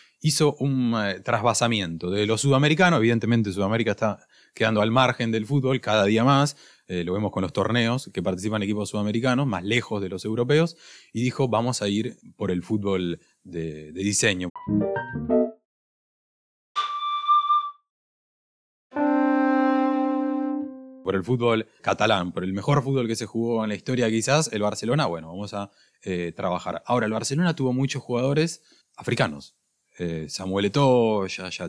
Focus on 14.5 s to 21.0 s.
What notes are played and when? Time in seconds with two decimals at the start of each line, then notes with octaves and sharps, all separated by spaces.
14.56 B5
14.67 D#2 A2 F3 G#3 D#4
14.81 G4 A#4 D5
14.96 B2 A#5 G6
15.13 D2 A#3
15.29 B3 F#4 A4 D#5 E5
16.76 D6
18.96 C4 D4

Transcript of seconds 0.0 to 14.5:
Hizo un trasvasamiento de los sudamericanos, evidentemente Sudamérica está quedando al margen del fútbol cada día más, eh, lo vemos con los torneos que participan equipos sudamericanos, más lejos de los europeos, y dijo, vamos a ir por el fútbol de, diseño,